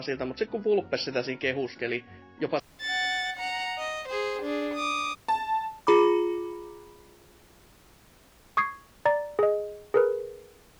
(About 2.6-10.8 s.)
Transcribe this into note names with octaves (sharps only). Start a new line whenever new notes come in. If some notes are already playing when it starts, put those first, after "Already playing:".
F#5 A6
F#5 A#5
D#5
G#4 C5
D4 G#4
D6 D#6
A5
F4 G#4 A#5 B5 D6
C#6 D#6 G#6 C7
D5 A#5 A6
G#4 D#5
G#4 A#4 B4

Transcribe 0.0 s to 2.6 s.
siltä, mutta sitten kun Vulpes sitä siinä kehuskeli, jopa